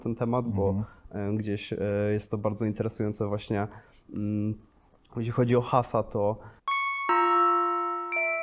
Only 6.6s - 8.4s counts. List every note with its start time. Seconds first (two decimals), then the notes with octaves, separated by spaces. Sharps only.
6.68 C#6 C#7
7.09 F4 A#5 E6
8.12 E5 D7